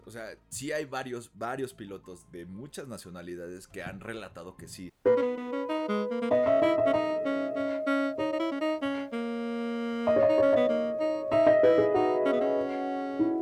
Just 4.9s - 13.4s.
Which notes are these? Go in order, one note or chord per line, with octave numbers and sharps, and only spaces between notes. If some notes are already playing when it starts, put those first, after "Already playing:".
A#3 B4
C#4
B3
B3
C#4
D#4
G#3
A#3
A#3
B3 D#5
C#4 E5
E4 D#5
E5
C#4
D#4 D#5
C#4
C#4
C#4
D#4 C#5
D#4
E4
C#4
D#4
C#4
A#3
D#5
C#5
D#5
D#4
C#4 C#5
B3 D#5
A#3
D#4
D#4 E5
D#5
E4 B4
G#4
D#4 F#4
C#4
B3
C#4
E4